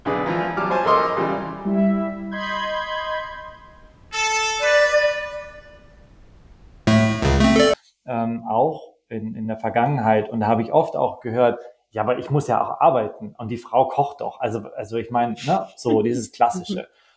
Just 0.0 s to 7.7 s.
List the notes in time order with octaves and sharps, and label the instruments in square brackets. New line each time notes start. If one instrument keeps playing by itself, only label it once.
[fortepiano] B1 D3 G#4 B4 D5
A#2 E3 F3
F#3 G3 A5 D6 F6
C5 C#5 G#5 A5
A#1 A4 A#4 D#5 C6 D6
A#2 C#3 E3 G3
[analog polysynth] G3 E4 E5
D#5 B5 C6 G6 G#6
[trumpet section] A4
[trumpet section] B4 [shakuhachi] D5
[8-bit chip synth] A2 A3
C#2 C#3
A3 C4
A4 D5